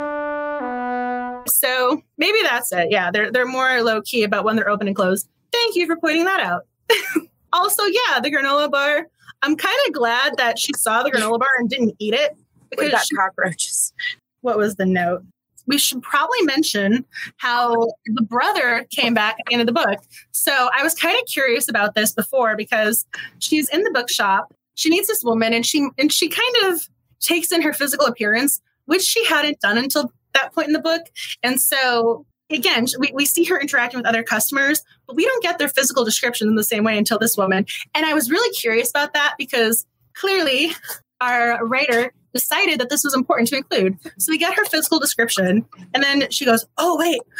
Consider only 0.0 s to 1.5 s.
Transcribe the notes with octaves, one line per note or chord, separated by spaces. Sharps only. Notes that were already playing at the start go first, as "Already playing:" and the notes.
Already playing: D4
B3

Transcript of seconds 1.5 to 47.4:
So maybe that's it. Yeah, they're they're more low key about when they're open and closed. Thank you for pointing that out. also, yeah, the granola bar. I'm kind of glad that she saw the granola bar and didn't eat it we because got she- cockroaches. what was the note? We should probably mention how the brother came back at the end of the book. So I was kind of curious about this before because she's in the bookshop. She meets this woman and she and she kind of takes in her physical appearance, which she hadn't done until that point in the book. And so again, we, we see her interacting with other customers, but we don't get their physical descriptions in the same way until this woman. And I was really curious about that because clearly our writer decided that this was important to include. So we get her physical description, and then she goes, "Oh wait,